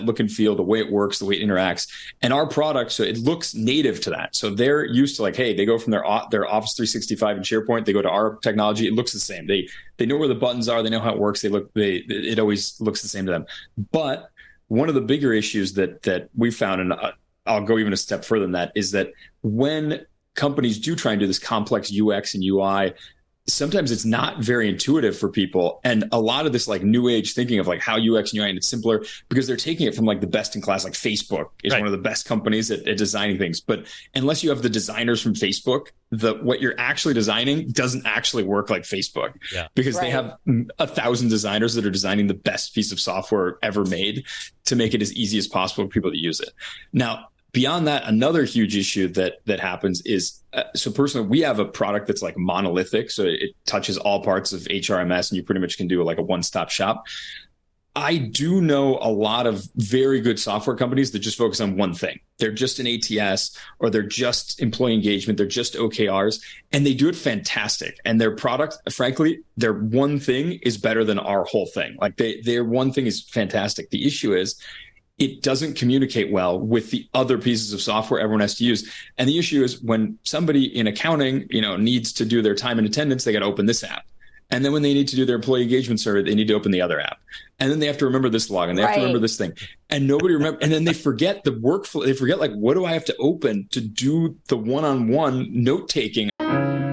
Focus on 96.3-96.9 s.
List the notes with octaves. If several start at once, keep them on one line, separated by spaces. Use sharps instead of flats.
D#4
C#3 E3 E4
C#3